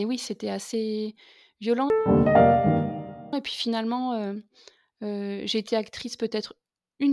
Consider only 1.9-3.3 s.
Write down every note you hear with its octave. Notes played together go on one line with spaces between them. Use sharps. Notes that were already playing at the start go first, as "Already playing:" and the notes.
Already playing: A4
F1 D#2 D3 G3
D#5
F2 C3 G3 A#3 D5 F5
G2 D#3 A#3